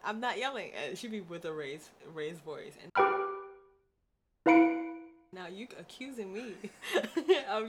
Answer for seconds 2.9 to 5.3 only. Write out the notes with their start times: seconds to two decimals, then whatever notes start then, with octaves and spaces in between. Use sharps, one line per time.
2.95 G4 B4 G5 B5 F6
4.46 E4 B4 F5 B5 C#7 D7